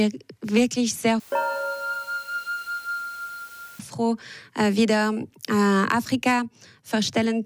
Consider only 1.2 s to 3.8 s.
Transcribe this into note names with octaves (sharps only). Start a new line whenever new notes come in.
C#5 D#5 A#5 F6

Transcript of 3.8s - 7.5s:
froh, äh, wieder äh, Afrika vorstellen